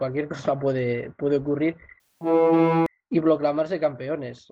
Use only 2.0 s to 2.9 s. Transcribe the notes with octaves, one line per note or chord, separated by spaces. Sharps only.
E3
E3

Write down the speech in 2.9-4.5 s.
y proclamarse campeones.